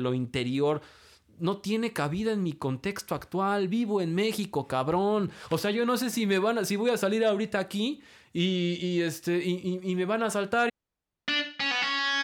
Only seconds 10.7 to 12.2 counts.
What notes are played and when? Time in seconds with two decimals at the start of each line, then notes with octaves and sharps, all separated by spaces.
11.29 D4
11.60 C#4
11.71 B3
11.82 C#4